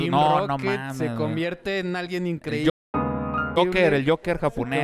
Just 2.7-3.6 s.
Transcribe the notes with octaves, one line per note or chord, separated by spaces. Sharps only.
D#2 C#3 G#3 B3 D#6
D#6
F6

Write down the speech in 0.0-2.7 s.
Team No, no mames, Se convierte en alguien El increíble.